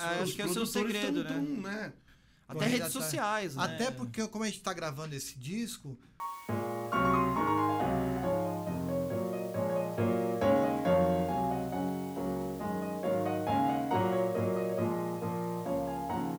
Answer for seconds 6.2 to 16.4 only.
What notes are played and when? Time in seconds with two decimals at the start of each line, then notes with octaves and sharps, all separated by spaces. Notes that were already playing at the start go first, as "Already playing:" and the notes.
Already playing: A#5 C#6
6.49 A#2 G#3
6.92 C#2 C3 F#3 C#6 F6
7.05 C#6
7.13 C6 D#6
7.36 G#2 D#3 G#3 A#5 C#6
7.47 A#5 C#6
7.58 G#5 C6
7.69 F5 G#5
7.79 C#2 C3 F#3 D#5 F#5
8.17 F#5
8.23 G#2 F3 G#3 C#5 F5
8.45 D#5
8.67 F2 C3 D#3 D#5
8.88 C#5
9.10 A#2 F#3 A#3 C#5
9.33 D#5
9.54 A#2 F3 G#3 C#5
9.70 C#5
9.76 D#5
9.98 A#2 F#3 A#3
10.41 D#2 C#3 G#3 C#5 F5
10.63 D#5
10.85 F2 D#3 F#3 C#5 F5
11.28 C#2 C3 F#3 F5 G#5
11.51 D#5 F#5
11.72 F#2 C#3 F#3 D#5 F#5
12.16 C#2 C#3 F#3 A#3
12.59 F#2 D#3 G#3 D#5
12.82 D#5
13.03 G#2 D#3 F#3 C#5 F5
13.25 D#5 F#5
13.47 D#2 C#3 G#3 F5 G#5
13.65 F5
13.68 D#5 F#5
13.91 A#2 F#3 A#3 F#5 A#5
14.13 C#5
14.35 A#2 F#3 A#3 D#5
14.56 D#5
14.69 C#5
14.78 A#2 F3 G#3 D#5
15.21 A#2 F3 A#3
15.65 C#2 C#3 F3 A#3 C#5 F5
15.87 F5 G#5
16.09 D#2 C#3 F3 F#5 A#5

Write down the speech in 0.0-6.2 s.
É, acho que é o seu segredo, tão, né? Tão, né? Até redes sociais, né? Até porque, como a gente tá gravando esse disco,